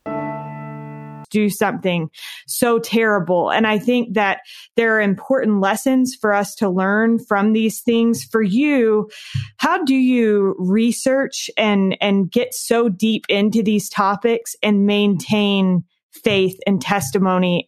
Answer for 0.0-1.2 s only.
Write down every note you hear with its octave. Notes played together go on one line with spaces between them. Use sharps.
D3 A3 E5